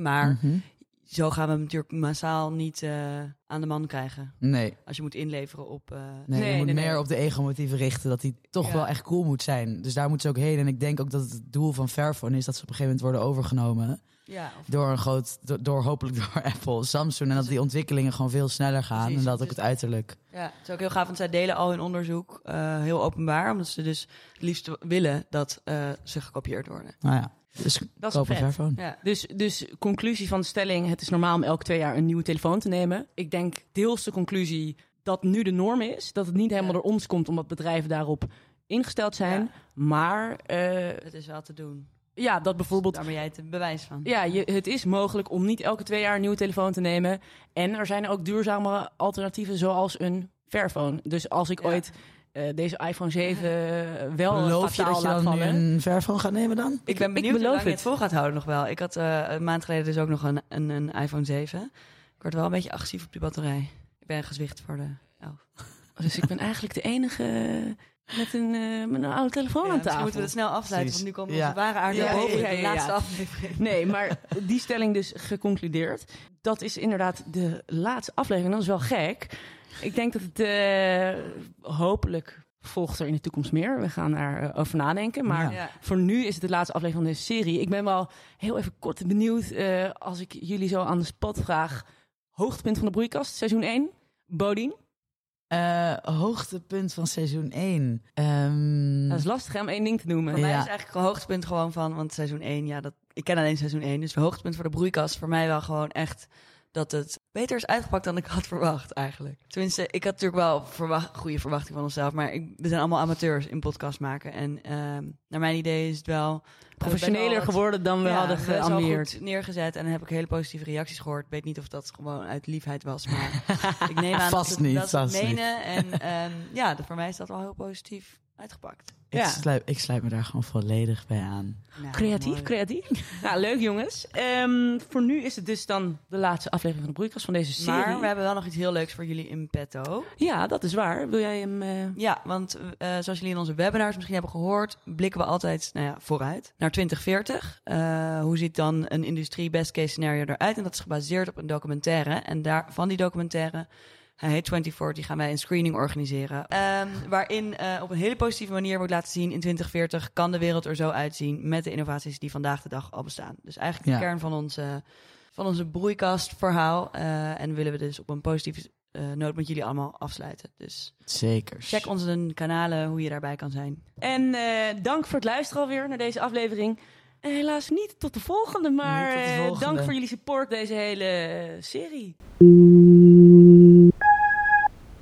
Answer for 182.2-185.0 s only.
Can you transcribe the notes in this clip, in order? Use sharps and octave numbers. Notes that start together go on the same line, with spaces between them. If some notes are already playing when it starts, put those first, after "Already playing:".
F3
G#5